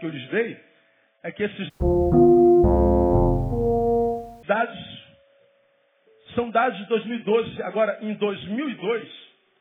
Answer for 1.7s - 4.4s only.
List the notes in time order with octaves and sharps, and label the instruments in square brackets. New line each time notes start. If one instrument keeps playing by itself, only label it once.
[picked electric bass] D#1 C#2 [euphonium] F3
[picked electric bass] D#3 B3 [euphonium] F4
[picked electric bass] C2 G#2 G#3 [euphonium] F2
[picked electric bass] F1 G#2 C3
[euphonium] A#3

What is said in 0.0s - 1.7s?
que eu lhes dei é que esses